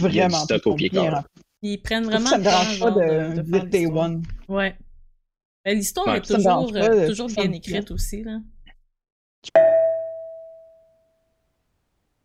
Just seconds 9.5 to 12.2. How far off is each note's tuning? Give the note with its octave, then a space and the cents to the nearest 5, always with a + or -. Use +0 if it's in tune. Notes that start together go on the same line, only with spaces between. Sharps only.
E5 -20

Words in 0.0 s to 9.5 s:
vraiment. stock au pied remplis. Ils prennent vraiment ça me dérange pas de, de, de Day. One. Ouais. Ben, L'histoire Ouais, est toujours, pas, euh, toujours bien 70 écrite aussi, là. Je